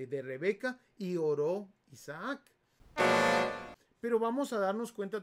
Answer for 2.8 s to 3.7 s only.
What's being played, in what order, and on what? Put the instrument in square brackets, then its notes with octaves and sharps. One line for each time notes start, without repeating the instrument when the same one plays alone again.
[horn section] B2 F3 F#3 G#3 A#3 D4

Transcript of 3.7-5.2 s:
Pero vamos a darnos cuenta